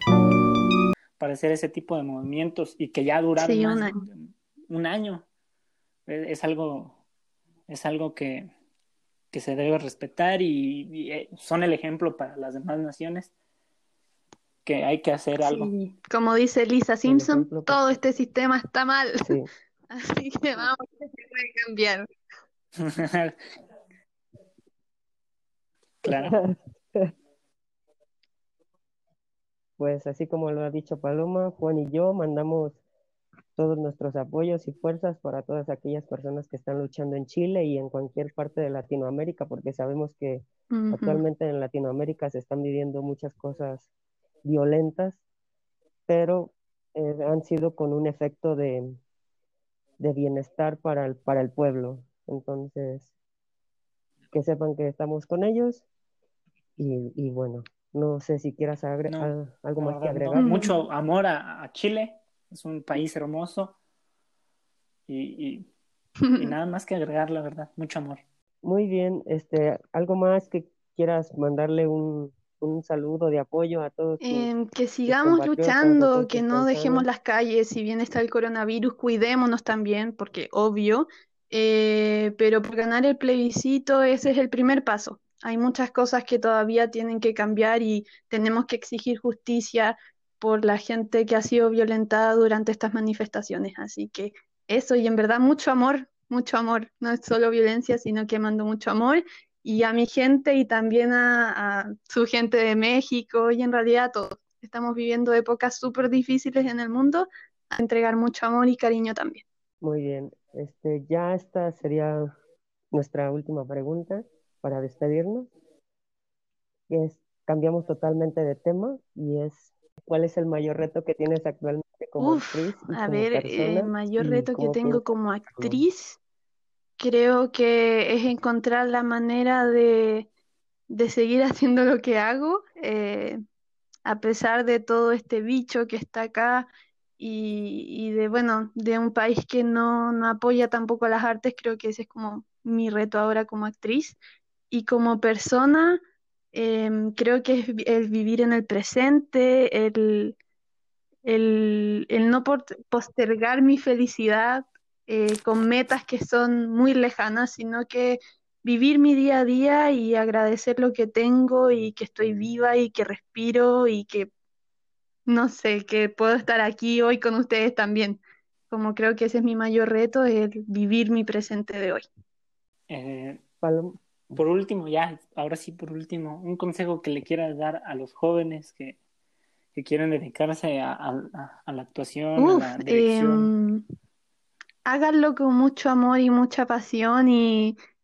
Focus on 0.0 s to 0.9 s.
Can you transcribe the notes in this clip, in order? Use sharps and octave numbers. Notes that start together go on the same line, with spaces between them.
B5
A#2 F#3 D4 D6
D6
D6
D#6